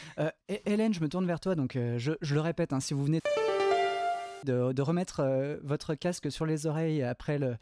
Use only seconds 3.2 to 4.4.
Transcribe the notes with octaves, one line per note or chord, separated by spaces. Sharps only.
D5
A4
G4
G4
F5